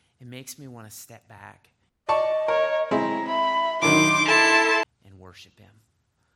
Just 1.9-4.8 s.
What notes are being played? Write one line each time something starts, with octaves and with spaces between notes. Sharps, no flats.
D5 D#5 A5 C#6
A#4 C#5
G#3 C4 E4 A#5
E5 B5
D3 D#3 F#3 D#4 C6 D6
E4 A4 A5